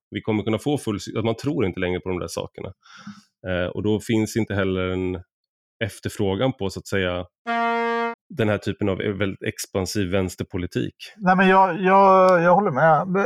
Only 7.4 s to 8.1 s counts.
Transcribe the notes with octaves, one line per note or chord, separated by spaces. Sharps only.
A#3